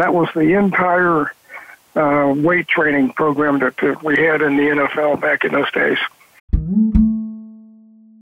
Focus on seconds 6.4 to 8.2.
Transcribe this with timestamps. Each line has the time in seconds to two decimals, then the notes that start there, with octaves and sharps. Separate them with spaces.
6.53 D#3
6.73 A3
6.95 A3